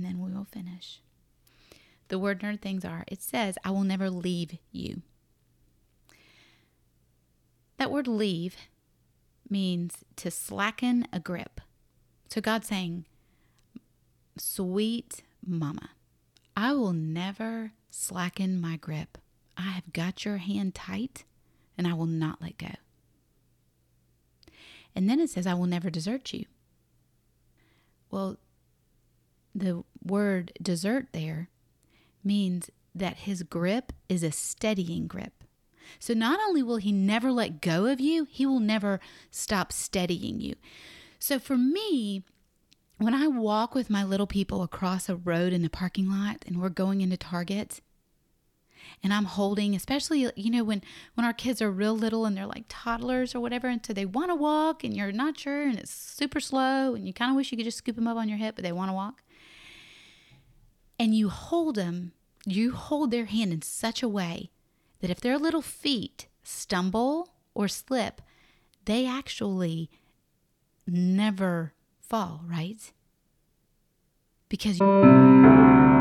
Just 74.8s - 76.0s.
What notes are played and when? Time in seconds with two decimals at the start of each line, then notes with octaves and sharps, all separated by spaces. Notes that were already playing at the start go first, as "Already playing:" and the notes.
Already playing: G3
75.02 C3
75.43 D2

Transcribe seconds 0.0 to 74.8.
then we will finish. The word nerd things are it says, I will never leave you. That word leave means to slacken a grip. So God's saying, Sweet mama, I will never slacken my grip. I have got your hand tight and I will not let go. And then it says, I will never desert you. Well, the word desert there means that his grip is a steadying grip. So not only will he never let go of you, he will never stop steadying you. So for me, when I walk with my little people across a road in the parking lot and we're going into Target, and I'm holding, especially you know when when our kids are real little and they're like toddlers or whatever, and so they want to walk and you're not sure and it's super slow and you kind of wish you could just scoop them up on your hip, but they want to walk. And you hold them, you hold their hand in such a way that if their little feet stumble or slip, they actually never fall, right? Because